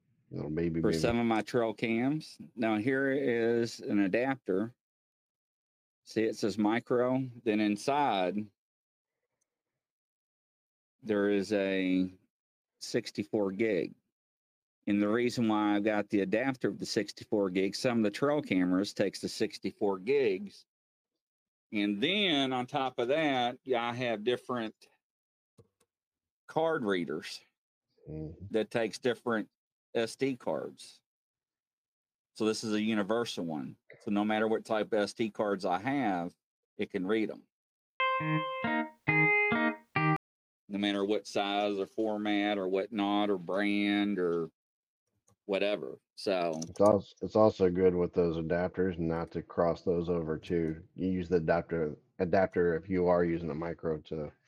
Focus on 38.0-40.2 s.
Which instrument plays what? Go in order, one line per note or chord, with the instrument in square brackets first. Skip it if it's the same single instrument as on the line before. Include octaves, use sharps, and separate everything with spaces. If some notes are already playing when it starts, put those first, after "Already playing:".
Already playing: [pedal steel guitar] C5
D#3
A#3 D#4
D#3 G#4
A#3 D#4
D#3 G4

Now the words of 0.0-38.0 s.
Little baby, for some of my trail cams. Now here is an adapter. See, it says micro. Then inside there is a 64 gig. And the reason why I've got the adapter of the 64 gig, some of the trail cameras takes the 64 gigs. And then on top of that, yeah, I have different card readers Mhm. that takes different SD cards. So this is a universal one. So no matter what type of SD cards I have, it can read them.